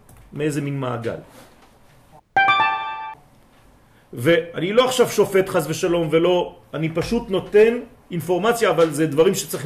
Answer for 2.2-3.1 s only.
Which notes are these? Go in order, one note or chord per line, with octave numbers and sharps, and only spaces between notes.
G5
D6
A5